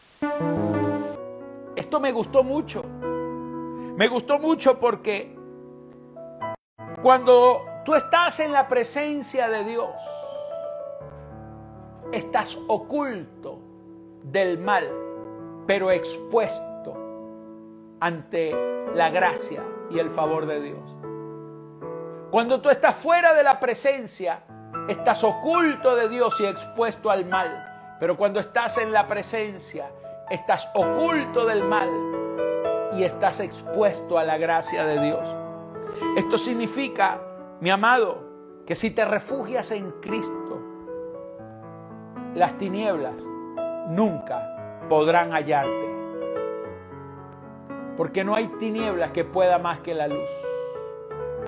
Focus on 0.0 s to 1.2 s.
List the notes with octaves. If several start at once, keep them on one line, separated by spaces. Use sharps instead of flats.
D4
E3
G#2
D4